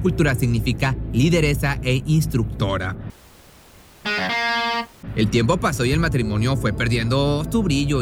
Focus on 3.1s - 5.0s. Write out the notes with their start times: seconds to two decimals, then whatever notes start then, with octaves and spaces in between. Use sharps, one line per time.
4.06 G#3
4.17 F#2
4.29 A#3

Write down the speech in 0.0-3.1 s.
cultura significa lideresa e instructora.